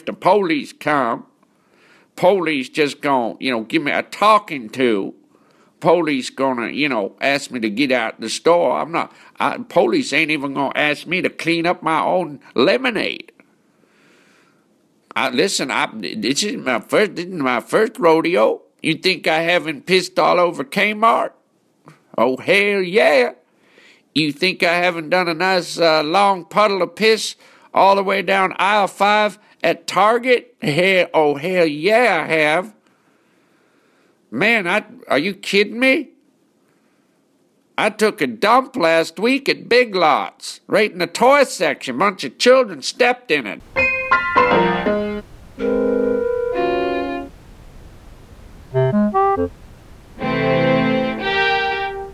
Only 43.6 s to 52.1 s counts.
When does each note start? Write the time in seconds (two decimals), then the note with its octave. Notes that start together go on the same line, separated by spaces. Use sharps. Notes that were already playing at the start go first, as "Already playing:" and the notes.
43.76 C5 C7 D#7
44.11 C6 F6 A6 B6
44.35 A#1 B4 C6 C7 E7
44.51 C2 F3 A#4
44.86 G#3
45.59 G#3 C4 A#4 B4
46.54 D#2 C#4 F4 F#4
48.74 C3
48.92 G#3
49.14 G4
49.36 F2
50.20 C3 E3 A3 C4
51.22 G4 A#4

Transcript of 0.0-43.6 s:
the police come, police just gonna, you know, give me a talking to. Police gonna, you know, ask me to get out the store. I'm not. I, police ain't even gonna ask me to clean up my own lemonade. I listen. I this is my first. This is my first rodeo. You think I haven't pissed all over Kmart? Oh hell yeah! You think I haven't done a nice uh, long puddle of piss all the way down aisle five at Target? Hell, oh hell yeah, I have. Man, I are you kidding me? I took a dump last week at Big Lots, right in the toy section. Bunch of children stepped in it.